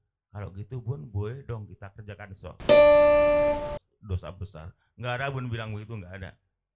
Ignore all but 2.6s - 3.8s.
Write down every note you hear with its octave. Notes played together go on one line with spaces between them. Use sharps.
D4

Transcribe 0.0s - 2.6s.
Kalau gitu pun boleh dong kita kerjakan